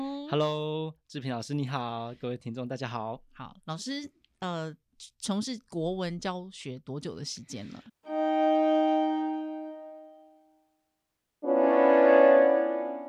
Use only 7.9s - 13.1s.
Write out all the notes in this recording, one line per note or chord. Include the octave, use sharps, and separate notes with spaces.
D#4 G5
B3 C#4 D4 E4 F4 C#5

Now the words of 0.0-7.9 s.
，Hello，志平老师你好，各位听众大家好，好，老师 呃，从事国文教学多久的时间了？